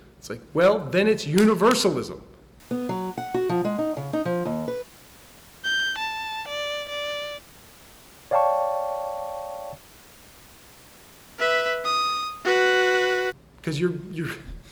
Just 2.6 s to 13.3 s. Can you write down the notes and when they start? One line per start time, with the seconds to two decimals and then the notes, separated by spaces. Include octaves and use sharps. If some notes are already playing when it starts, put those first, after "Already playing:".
2.71 B3
2.89 F#3
3.18 F#5
3.34 F#4
3.49 F3
3.65 G#3
3.78 D#4
3.97 C#3
4.13 D#4
4.25 F3
4.45 D#2
4.68 B4
5.64 G6
5.99 A5
6.49 D5
6.90 D5
8.31 C#5 D5 F5 G5 A5 C#6
11.39 B4 E5
11.85 D#6
12.45 F#4 B4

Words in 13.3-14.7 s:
because you're, you're,